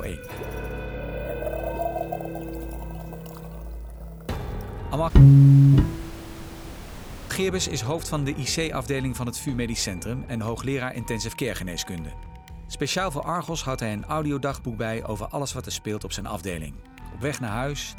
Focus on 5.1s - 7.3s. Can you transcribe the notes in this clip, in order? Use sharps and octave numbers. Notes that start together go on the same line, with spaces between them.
C#3
E4